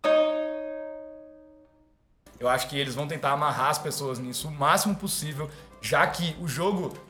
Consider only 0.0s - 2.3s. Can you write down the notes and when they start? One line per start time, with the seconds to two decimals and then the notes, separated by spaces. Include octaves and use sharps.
0.04 D#4 C#5 D#6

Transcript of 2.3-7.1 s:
Eu acho que eles vão tentar amarrar as pessoas nisso o máximo possível, já que o jogo